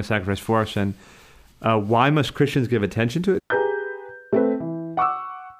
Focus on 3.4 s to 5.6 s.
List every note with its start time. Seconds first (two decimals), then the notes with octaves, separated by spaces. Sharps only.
3.50 G4 G#4 B4 A#5 G6
4.33 A3 C4 B4
4.60 E3
4.97 F#5 C#6 D6 E6